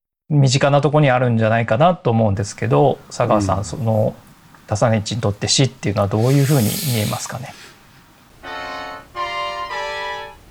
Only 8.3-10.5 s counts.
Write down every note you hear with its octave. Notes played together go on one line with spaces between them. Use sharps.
C4 C#4 F4 A4 D#5 F#5
G3 F4 D5 A#5 C6
G4 A4 D5 G#5 B5